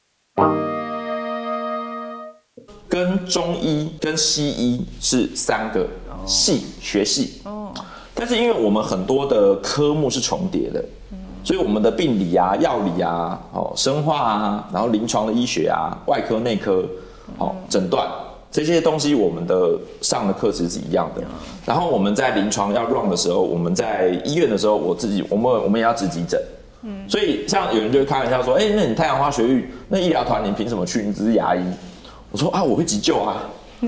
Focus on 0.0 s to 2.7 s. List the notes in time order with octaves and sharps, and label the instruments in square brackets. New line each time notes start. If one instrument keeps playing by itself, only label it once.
[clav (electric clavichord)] G2 D#3 [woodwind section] A#3 D#5